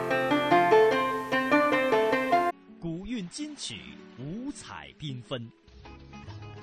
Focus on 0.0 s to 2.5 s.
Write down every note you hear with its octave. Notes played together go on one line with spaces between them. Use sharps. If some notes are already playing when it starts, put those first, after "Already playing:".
Already playing: C3 F3 A3
C4
D4
F3 F4
A3 A4
C4 C5
C4 C5
D4 D5
C4 C5
A3 A4
C4 C5
F4 F5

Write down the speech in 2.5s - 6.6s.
古韵今曲五彩缤纷。